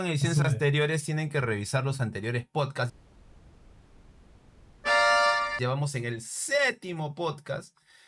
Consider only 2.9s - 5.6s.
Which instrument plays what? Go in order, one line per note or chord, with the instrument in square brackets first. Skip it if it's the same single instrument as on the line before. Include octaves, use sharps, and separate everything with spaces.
[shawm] D5 [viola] F5 A#5